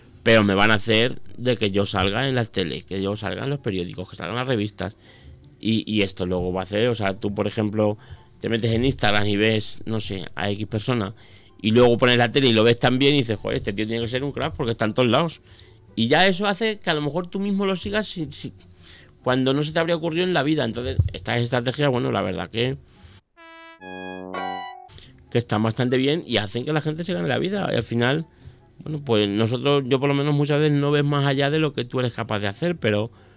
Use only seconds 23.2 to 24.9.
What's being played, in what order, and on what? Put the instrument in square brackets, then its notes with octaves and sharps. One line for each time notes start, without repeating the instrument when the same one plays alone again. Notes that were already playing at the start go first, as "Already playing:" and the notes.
[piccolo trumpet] E4
[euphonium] F#2 [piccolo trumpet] G#5
[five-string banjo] F#4 F5 G5 [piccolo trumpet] B5